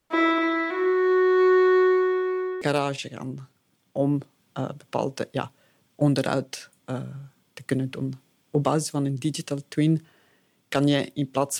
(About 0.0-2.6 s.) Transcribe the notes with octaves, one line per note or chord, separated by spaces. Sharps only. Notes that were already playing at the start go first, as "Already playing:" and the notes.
E4
E4
F#4